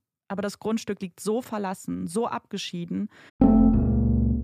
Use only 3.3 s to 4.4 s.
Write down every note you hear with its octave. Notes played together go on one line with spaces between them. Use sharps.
F1 A3 C4
C#2 A#2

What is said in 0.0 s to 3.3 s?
Aber das Grundstück liegt so verlassen, so abgeschieden,